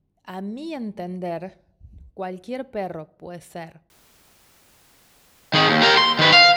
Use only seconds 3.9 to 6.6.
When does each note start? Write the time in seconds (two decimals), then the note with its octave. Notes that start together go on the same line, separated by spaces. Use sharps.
5.54 D#3 G#4
5.70 D#2
5.82 G4 A#4
5.97 C6
6.19 D#3 B4
6.33 F5